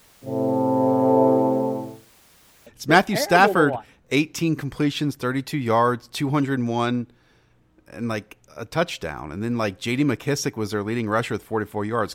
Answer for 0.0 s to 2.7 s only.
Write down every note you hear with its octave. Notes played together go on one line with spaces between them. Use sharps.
A2 C3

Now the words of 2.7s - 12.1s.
it's Matthew They're terrible to Stafford, 18 completions, 32 yards, 201, and like a touchdown. And then like J.D. McKissic was their leading rusher with 44 yards.